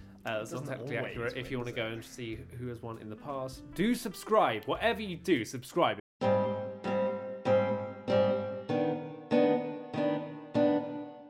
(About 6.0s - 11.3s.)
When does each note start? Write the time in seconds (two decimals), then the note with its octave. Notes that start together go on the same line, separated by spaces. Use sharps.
6.21 G#2 G3 C4
6.84 G#2 G3 C4
7.45 G#2 G3 C4
8.08 G#2 G3 C4
8.69 D#3 B3 D4
9.31 D#3 B3 D4
9.94 D#3 B3 D4
10.54 D#3 B3 D4